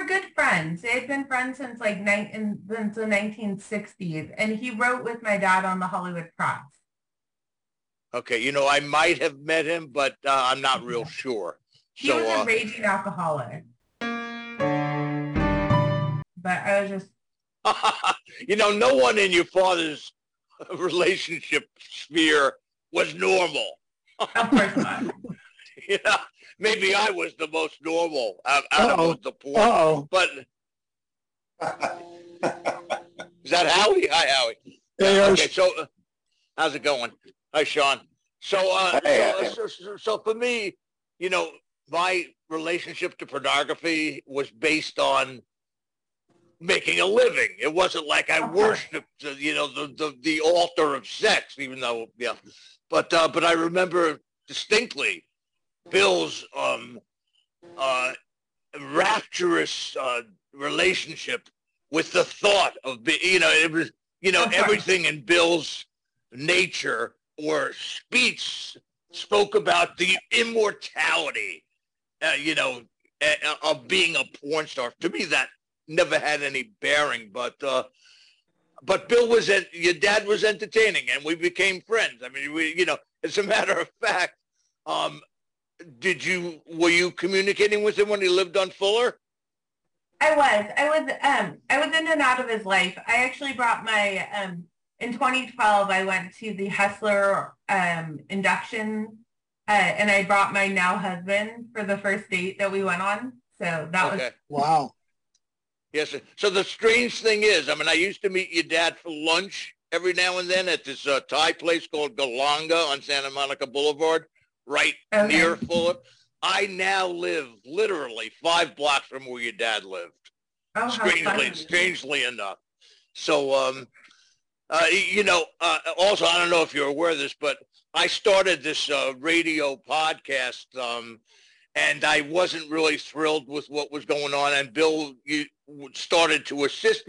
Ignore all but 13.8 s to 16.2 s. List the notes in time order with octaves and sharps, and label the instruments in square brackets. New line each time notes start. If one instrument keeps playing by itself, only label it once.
[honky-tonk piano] A#3
[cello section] D3 [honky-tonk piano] C#5
[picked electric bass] E1 [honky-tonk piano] D#3 D4 [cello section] G3
[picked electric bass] A#2 D3 E3 [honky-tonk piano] D5 B5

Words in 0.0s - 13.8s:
good friends. They had been friends since like ni- in, since the 1960s, and he wrote with my dad on the Hollywood Press. Okay, you know, I might have met him, but uh, I'm not real sure. He so, was a uh, raging alcoholic,